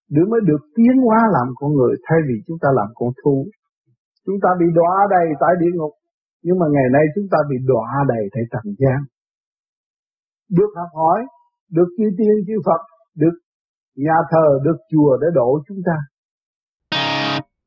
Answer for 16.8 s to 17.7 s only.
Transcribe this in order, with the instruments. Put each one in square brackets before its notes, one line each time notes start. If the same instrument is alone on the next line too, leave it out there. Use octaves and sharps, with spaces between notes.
[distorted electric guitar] C#3 D#4